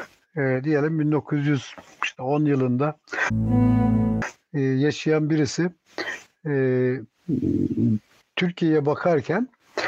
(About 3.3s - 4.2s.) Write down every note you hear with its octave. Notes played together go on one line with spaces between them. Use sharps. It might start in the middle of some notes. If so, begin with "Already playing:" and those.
Already playing: A1 A2
B3